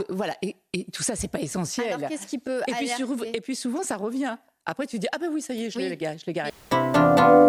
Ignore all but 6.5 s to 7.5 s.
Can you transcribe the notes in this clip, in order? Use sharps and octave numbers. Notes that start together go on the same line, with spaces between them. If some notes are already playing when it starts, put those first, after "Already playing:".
C3 E4
E2 D4 F4
B3 D4 F4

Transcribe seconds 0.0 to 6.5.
voilà. Et, tout ça, c'est pas essentiel. Alors, qu'est-ce qui peut et puis, et puis souvent, ça revient. Après, tu dis ah ben oui, ça y est, je l'ai garé.